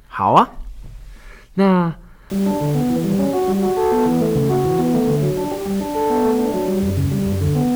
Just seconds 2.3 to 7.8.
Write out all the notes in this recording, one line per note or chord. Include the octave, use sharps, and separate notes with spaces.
G3
D4
D3
B3
E3
G3
C#4
F#4
G3
F#4
A4
B3
E3
A3
C#3
F#4
E3
B3
A3
D3
F#3
D4
G4
G3
D4
A4
B3
A3
D4
F#3
G3
F#2
C#3
G3
F#2
D3
B3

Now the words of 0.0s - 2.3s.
好啊，那